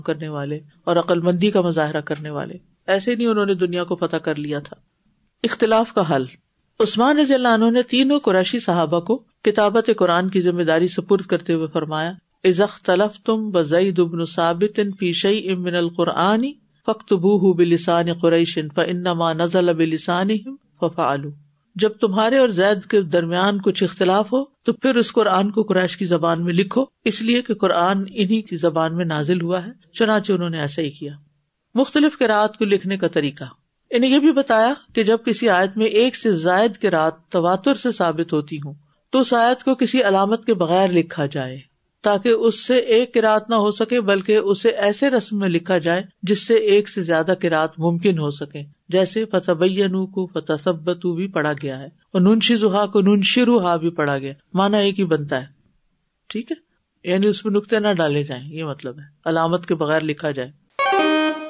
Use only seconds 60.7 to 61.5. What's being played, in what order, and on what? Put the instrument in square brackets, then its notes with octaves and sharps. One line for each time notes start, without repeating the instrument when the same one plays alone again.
[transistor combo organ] C#5
G5
G4
D#4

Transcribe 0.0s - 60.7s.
کرنے والے اور عقل مندی کا مظاہرہ کرنے والے۔ ایسے نہیں انہوں نے دنیا کو فتح کر لیا تھا۔ اختلاف کا حل۔ عثمان رضی اللہ عنہ نے تینوں قریشی صحابہ کو کتابت قرآن کی ذمہ داری سپرد کرتے ہوئے فرمایا ازخ تلف تم بزئی دبن ثابت فیشئی امن القرآنی فخت بو بلسان قریشن فنما نزل بلسان فعلو جب تمہارے اور زید کے درمیان کچھ اختلاف ہو، تو پھر اس قرآن کو قریش کی زبان میں لکھو۔ اس لیے کہ قرآن انہیں کی زبان میں نازل ہوا ہے، چنانچہ انہوں نے ایسا ہی کیا۔ مختلف کراط کو لکھنے کا طریقہ۔ انہیں یہ بھی بتایا کہ جب کسی آیت میں ایک سے زائد کے رات تواتر سے ثابت ہوتی ہوں، تو اس آیت کو کسی علامت کے بغیر لکھا جائے۔ تاکہ اس سے ایک کراط نہ ہو سکے، بلکہ اسے ایسے رسم میں لکھا جائے جس سے ایک سے زیادہ کراط ممکن ہو سکے۔ جیسے فتح بینو کو فتح سبتو بھی پڑھا گیا ہے، اور ننشی زحا کو ننشی روحا بھی پڑھا گیا۔ مانا ایک ہی بنتا ہے۔ ٹھیک ہے؟ یعنی اس میں نقطے نہ ڈالے جائیں، یہ مطلب ہے۔ علامت کے بغیر لکھا جائے